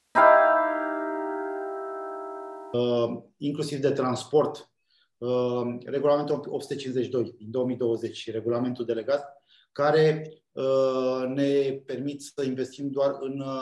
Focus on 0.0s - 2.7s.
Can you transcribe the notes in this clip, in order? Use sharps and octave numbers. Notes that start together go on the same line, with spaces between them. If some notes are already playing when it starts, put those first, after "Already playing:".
D#4 E4 G4 F5